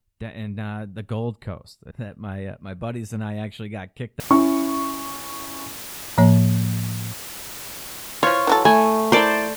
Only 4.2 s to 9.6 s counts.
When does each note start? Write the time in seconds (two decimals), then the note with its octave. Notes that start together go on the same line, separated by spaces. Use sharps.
4.30 C#4 E4 C#6
6.18 A2 F3 A#3 C#5
8.23 E3 F3 F4 C#5
8.47 E3 F#3 A4
8.65 A3 E4 G#5
9.12 E4 A#4 C5 D5 A5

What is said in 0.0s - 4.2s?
and uh, the Gold Coast that my uh, my buddies and I actually got kicked